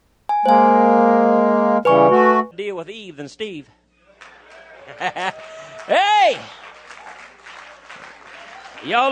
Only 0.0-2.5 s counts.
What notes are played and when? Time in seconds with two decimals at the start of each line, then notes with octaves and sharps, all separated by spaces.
0.29 G#5
0.46 G#3 A#3 C5 G#5
1.85 C#3 E3 G3 B4 G#5 C#6
2.10 A3 F#4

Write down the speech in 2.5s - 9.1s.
deal with Eve than Steve. hey! Y'all